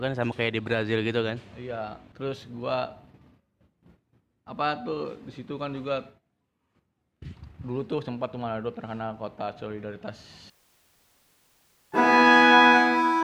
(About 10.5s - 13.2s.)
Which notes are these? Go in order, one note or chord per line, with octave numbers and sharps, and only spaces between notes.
B3 E4 G#5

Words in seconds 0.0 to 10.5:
kan sama kayak di Brazil gitu kan. Iya, terus gua apa tuh di situ kan juga dulu tuh sempat tuh Manado terkenal kota solidaritas